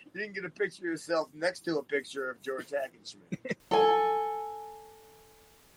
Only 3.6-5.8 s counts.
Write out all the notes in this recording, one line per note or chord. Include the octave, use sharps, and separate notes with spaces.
A4 G#5